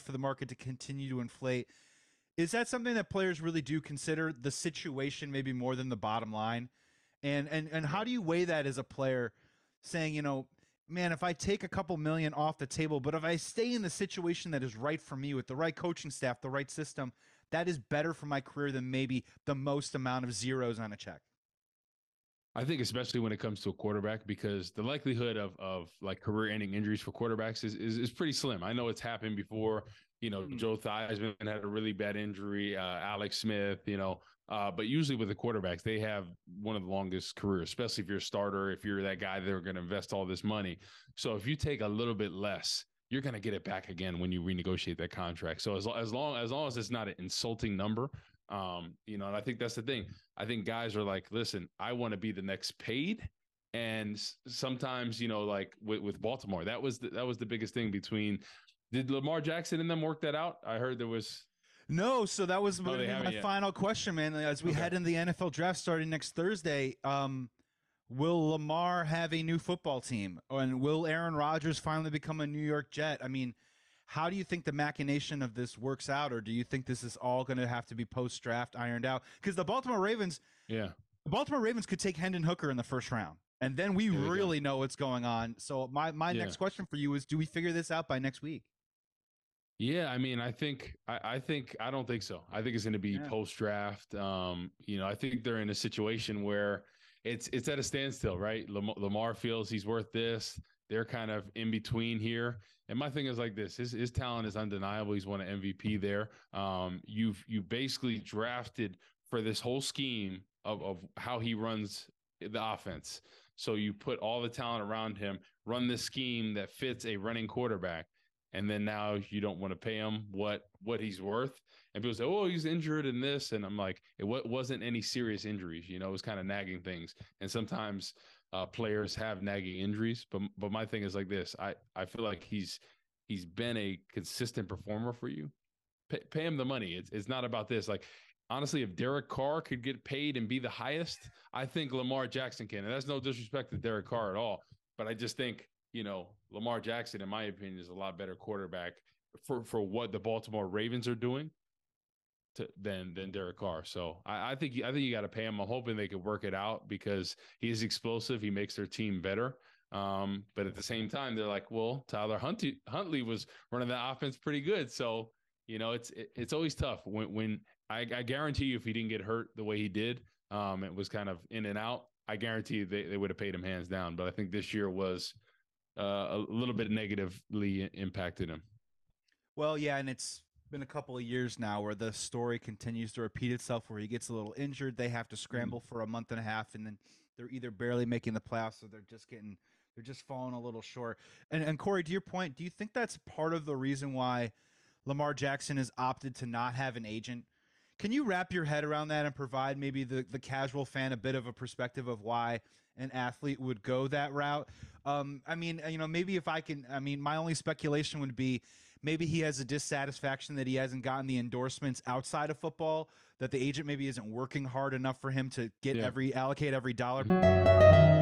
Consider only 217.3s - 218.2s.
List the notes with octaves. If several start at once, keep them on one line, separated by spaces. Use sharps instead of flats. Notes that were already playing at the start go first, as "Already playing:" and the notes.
Already playing: F#3
F#2 E5
F#2 E5
D#5
D#3 E5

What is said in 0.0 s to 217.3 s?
for the market to continue to inflate. Is that something that players really do consider the situation maybe more than the bottom line? And and and how do you weigh that as a player, saying, you know, man, if I take a couple million off the table, but if I stay in the situation that is right for me with the right coaching staff, the right system, that is better for my career than maybe the most amount of zeros on a check. I think especially when it comes to a quarterback, because the likelihood of of like career ending injuries for quarterbacks is, is is pretty slim. I know it's happened before. You know, Joe Theismann had a really bad injury, uh, Alex Smith, you know, uh, but usually with the quarterbacks, they have one of the longest careers, especially if you're a starter, if you're that guy they're going to invest all this money. So if you take a little bit less, you're going to get it back again when you renegotiate that contract. So as, as long as long as it's not an insulting number, um, you know, and I think that's the thing. I think guys are like, listen, I want to be the next paid. And sometimes, you know, like with, with Baltimore, that was the, that was the biggest thing between. Did Lamar Jackson and them work that out? I heard there was. No, so that was Oh, gonna they be haven't my yet. final question, man. As we Okay. head into the NFL draft starting next Thursday, um, will Lamar have a new football team, and will Aaron Rodgers finally become a New York Jet? I mean, how do you think the machination of this works out, or do you think this is all going to have to be post draft ironed out? Because the Baltimore Ravens, Yeah. the Baltimore Ravens could take Hendon Hooker in the first round, and then we There really know what's going on. So my my Yeah. next question for you is: Do we figure this out by next week? Yeah, I mean, I think I, I think I don't think so. I think it's going to be Yeah. post draft. Um, you know, I think they're in a situation where it's it's at a standstill, right? Lam- Lamar feels he's worth this. They're kind of in between here. And my thing is like this: his his talent is undeniable. He's won an MVP there. Um, you've you basically drafted for this whole scheme of of how he runs the offense. So you put all the talent around him, run this scheme that fits a running quarterback and then now you don't want to pay him what what he's worth and people say oh he's injured in this and i'm like it wasn't any serious injuries you know it was kind of nagging things and sometimes uh, players have nagging injuries but but my thing is like this i i feel like he's he's been a consistent performer for you. Pay, pay him the money. It's, it's not about this. Like honestly if derek carr could get paid and be the highest i think lamar jackson can. And that's no disrespect to derek carr at all but i just think you know, Lamar Jackson, in my opinion, is a lot better quarterback for for what the Baltimore Ravens are doing to than than Derek Carr. So I, I think I think you got to pay him. I'm hoping they could work it out because he's explosive. He makes their team better. Um, but at the same time, they're like, well, Tyler Huntley, Huntley was running the offense pretty good. So you know, it's it, it's always tough when when I, I guarantee you if he didn't get hurt the way he did, um, it was kind of in and out. I guarantee they, they would have paid him hands down. But I think this year was uh, a little bit negatively impacted him. Well, yeah, and it's been a couple of years now where the story continues to repeat itself where he gets a little injured they have to scramble for a month and a half and then they're either barely making the playoffs or they're just getting they're just falling a little short. And and corey to your point do you think that's part of the reason why lamar jackson has opted to not have an agent? Can you wrap your head around that and provide maybe the, the casual fan a bit of a perspective of why an athlete would go that route? Um, I mean, you know, maybe if I can, I mean, my only speculation would be maybe he has a dissatisfaction that he hasn't gotten the endorsements outside of football that the agent maybe isn't working hard enough for him to get yeah. every allocate every dollar mm-hmm.